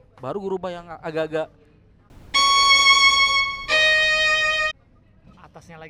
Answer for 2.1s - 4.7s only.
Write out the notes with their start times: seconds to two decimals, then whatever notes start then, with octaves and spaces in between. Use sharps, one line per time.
2.34 C#6
3.69 D#5